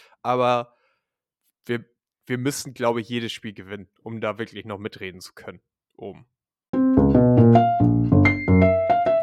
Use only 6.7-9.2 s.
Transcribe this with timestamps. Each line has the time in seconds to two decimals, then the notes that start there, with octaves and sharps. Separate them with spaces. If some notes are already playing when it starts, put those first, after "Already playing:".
6.73 C4
6.97 C#2
7.15 B2
7.37 A#2
7.55 F5
7.80 A#1
8.12 G1
8.25 C7
8.48 F#2
8.62 E5
8.90 F5
9.06 E5